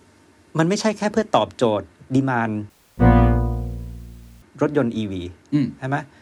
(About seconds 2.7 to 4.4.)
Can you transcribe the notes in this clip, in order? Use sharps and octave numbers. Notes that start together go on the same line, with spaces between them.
A#1 A#2 F3 B3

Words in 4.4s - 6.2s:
รถยนต์ EV อืมใช่ไหม